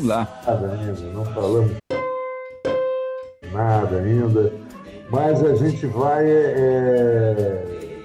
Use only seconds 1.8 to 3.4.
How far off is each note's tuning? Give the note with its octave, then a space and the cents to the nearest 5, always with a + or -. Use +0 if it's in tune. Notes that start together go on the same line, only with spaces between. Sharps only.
C5 -30
C5 -15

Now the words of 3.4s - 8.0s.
nada ainda. Mas a gente vai é,